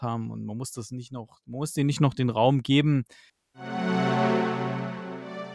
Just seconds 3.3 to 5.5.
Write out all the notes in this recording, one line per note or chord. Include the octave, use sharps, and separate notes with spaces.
C3 F#3 A3 F#5
D5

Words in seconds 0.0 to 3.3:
haben. Und man muss das nicht noch, man muss denen nicht noch den Raum geben,